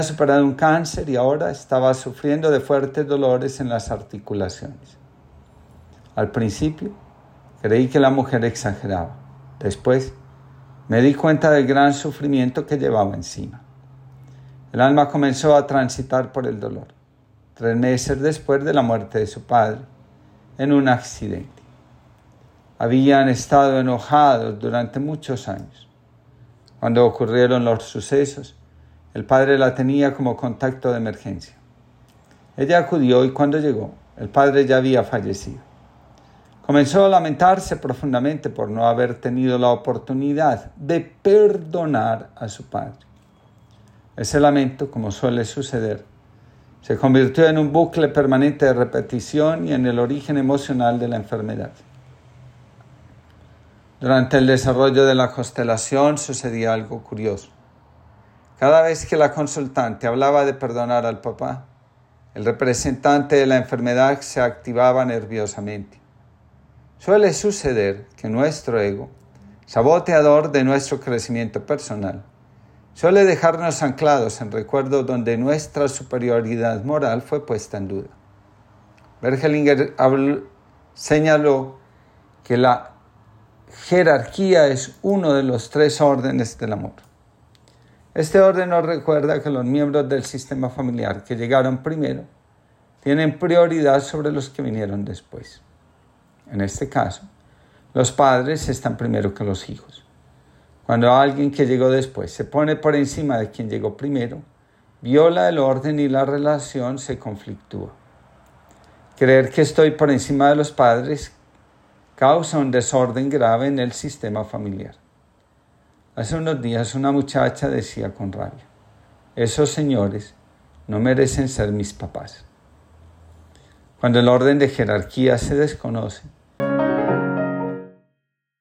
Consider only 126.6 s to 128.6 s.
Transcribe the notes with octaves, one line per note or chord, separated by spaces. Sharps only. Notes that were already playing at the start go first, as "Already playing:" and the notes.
Already playing: C#3 G#3 C#5
C#4
D#4
F#4
G#4
C#3 F#3 A#4
D#5
A#4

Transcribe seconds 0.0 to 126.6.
superado un cáncer y ahora estaba sufriendo de fuertes dolores en las articulaciones. Al principio creí que la mujer exageraba. Después me di cuenta del gran sufrimiento que llevaba encima. El alma comenzó a transitar por el dolor, tres meses después de la muerte de su padre, en un accidente habían estado enojados durante muchos años. Cuando ocurrieron los sucesos, el padre la tenía como contacto de emergencia. Ella acudió y cuando llegó, el padre ya había fallecido. Comenzó a lamentarse profundamente por no haber tenido la oportunidad de perdonar a su padre. Ese lamento, como suele suceder, se convirtió en un bucle permanente de repetición y en el origen emocional de la enfermedad. Durante el desarrollo de la constelación sucedía algo curioso. Cada vez que la consultante hablaba de perdonar al papá, el representante de la enfermedad se activaba nerviosamente. Suele suceder que nuestro ego, saboteador de nuestro crecimiento personal, suele dejarnos anclados en recuerdos donde nuestra superioridad moral fue puesta en duda. Bergelinger señaló que la jerarquía es uno de los tres órdenes del amor. Este orden nos recuerda que los miembros del sistema familiar que llegaron primero tienen prioridad sobre los que vinieron después. En este caso, los padres están primero que los hijos. Cuando alguien que llegó después se pone por encima de quien llegó primero, viola el orden y la relación se conflictúa. Creer que estoy por encima de los padres causa un desorden grave en el sistema familiar. Hace unos días una muchacha decía con rabia, esos señores no merecen ser mis papás. Cuando el orden de jerarquía se desconoce,